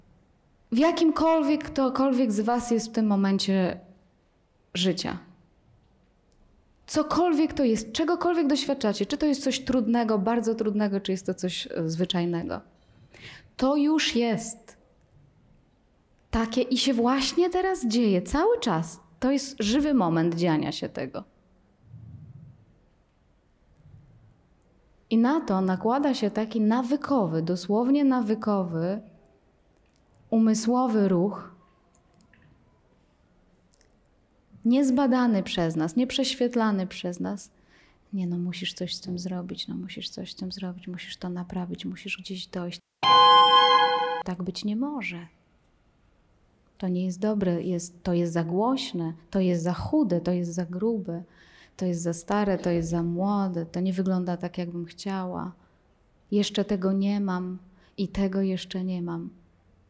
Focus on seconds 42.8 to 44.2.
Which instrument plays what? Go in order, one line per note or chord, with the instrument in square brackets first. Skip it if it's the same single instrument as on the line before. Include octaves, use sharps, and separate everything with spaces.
[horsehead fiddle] B4 G#5 [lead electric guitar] C6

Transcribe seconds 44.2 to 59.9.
Tak być nie może. To nie jest dobre, jest, to jest za głośne, to jest za chude, to jest za grube, to jest za stare, to jest za młode, to nie wygląda tak, jakbym chciała. Jeszcze tego nie mam i tego jeszcze nie mam.